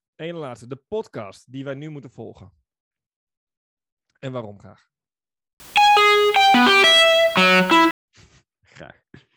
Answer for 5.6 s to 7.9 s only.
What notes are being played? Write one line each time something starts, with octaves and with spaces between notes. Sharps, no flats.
G#5
G#4
G5
B3
G4
E5
F#3
E4